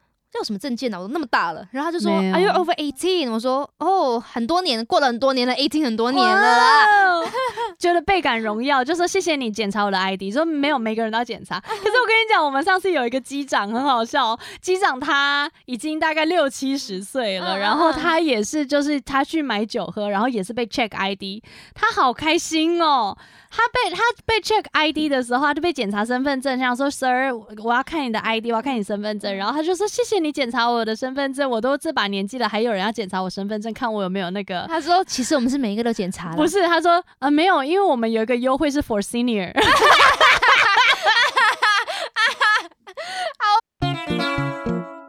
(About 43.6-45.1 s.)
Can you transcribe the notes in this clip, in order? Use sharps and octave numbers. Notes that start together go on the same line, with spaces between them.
C#3 F4
E4
F3 A#3 D4
C#4 E4
C#3
F3 A#3